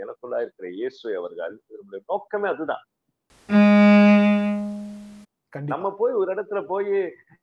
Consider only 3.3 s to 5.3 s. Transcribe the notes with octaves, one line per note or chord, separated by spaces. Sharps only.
G#3